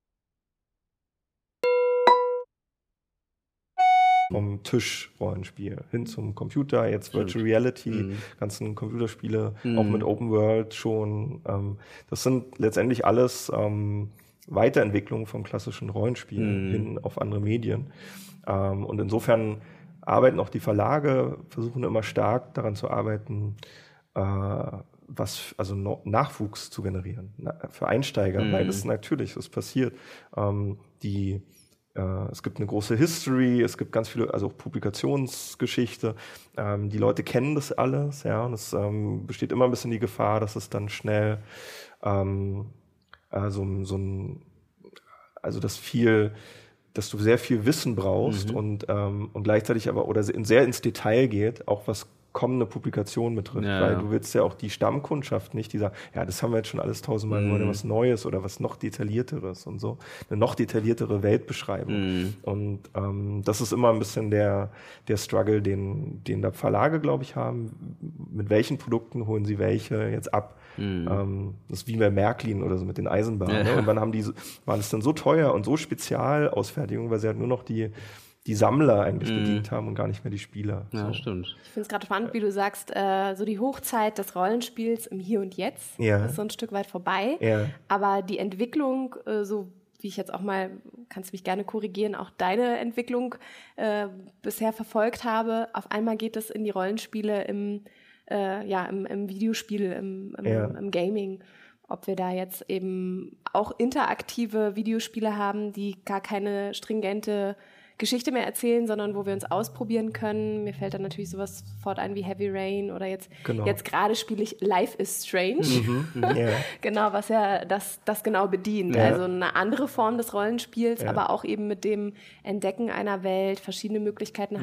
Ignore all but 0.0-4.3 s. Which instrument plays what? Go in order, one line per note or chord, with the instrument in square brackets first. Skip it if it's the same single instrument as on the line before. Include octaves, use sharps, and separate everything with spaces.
[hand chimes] B4
[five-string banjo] B5
[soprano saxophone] F#5